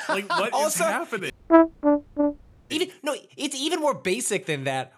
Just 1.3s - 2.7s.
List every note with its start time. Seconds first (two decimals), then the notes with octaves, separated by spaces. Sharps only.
1.51 E4
1.84 D4
2.17 D4